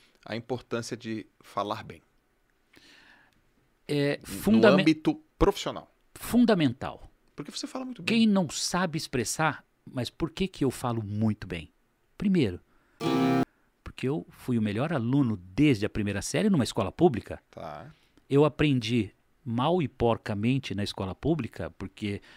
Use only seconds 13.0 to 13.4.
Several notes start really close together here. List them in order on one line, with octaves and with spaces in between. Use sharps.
A#3 E3 C3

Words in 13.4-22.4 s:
porque eu fui o melhor aluno desde a primeira série numa escola pública. Tá. Eu aprendi mal e porcamente na escola pública, porque